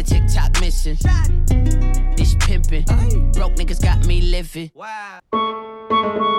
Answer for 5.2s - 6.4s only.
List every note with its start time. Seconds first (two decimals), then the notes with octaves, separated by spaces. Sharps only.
5.32 A3 C#6
5.90 A3 C#6
6.03 G#3
6.16 A3 C#6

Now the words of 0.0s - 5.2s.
TikTok missing. This pimping. Broke niggas got me living. Wow.